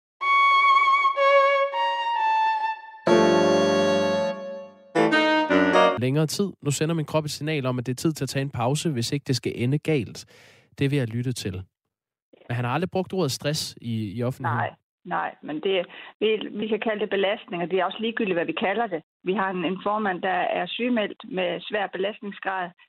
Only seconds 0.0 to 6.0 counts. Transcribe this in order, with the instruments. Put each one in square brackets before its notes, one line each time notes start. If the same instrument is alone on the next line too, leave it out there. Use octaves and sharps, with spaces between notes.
[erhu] C#6
C#5
A#5
A5
[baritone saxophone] G2 [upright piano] F3 A3 [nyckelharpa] C#5
[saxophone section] E3 G3 A3 F4
D#4
F#2 D4
F#3 A#3 D5 D#5